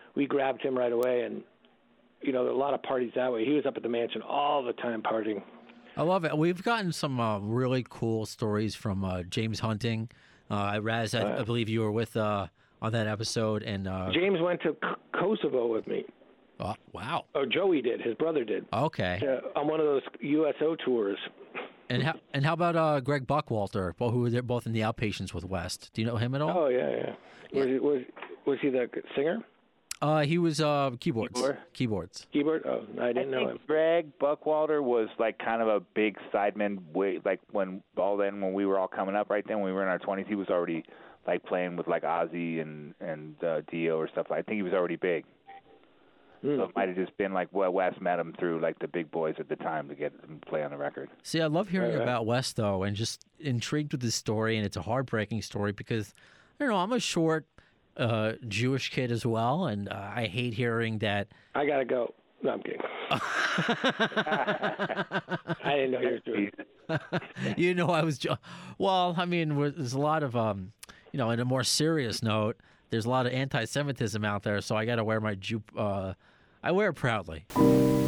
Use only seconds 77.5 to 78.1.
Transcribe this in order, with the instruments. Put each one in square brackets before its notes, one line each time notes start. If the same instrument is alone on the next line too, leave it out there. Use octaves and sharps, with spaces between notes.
[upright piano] C3 D#3 G3 B5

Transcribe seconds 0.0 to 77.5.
we grabbed him right away, and you know, a lot of parties that way. He was up at the mansion all the time partying. I love it. We've gotten some uh, really cool stories from uh, James Hunting. Uh, Raz, I, I believe you were with uh, on that episode, and uh, James went to K- Kosovo with me. oh, wow, Oh, Joey did. His brother did. okay. Uh, on one of those USO tours. And how and how about uh, Greg Buckwalter, well, who were both in the Outpatience with West? Do you know him at all? Oh yeah, yeah. Was was was he the singer? Uh, he was uh, keyboards. Keyboard? Keyboards. Keyboard? Oh, I I didn't know think him. Greg Buckwalter was like kind of a big sideman. Way like when all then when we were all coming up right then when we were in our twenties, he was already like playing with like Ozzy and and uh, Dio or stuff. Like, I think he was already big. Hmm. So it might have just been like well, Wes met him through like the big boys at the time to get him to play on the record. See, I love hearing Right, right. about West though, and just intrigued with this story, and it's a heartbreaking story because I don't know. I'm a short uh, Jewish kid as well, and uh, I hate hearing that. I gotta go. No, I'm kidding. I didn't know you were Jewish. you know, I was. Well, I mean, there's a lot of, um, you know, in a more serious note, there's a lot of anti-Semitism out there, so I got to wear my Jew. Uh, I wear it proudly.